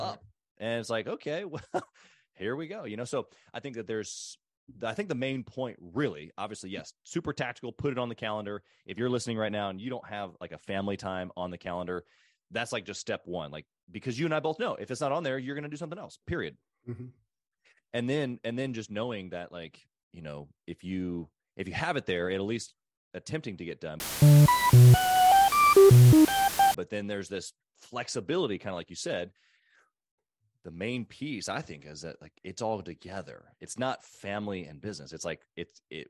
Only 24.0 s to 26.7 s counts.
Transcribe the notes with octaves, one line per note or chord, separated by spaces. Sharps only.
D3
B5
B2
F#5
G5
D6
G4
B2
D#4
G5
G5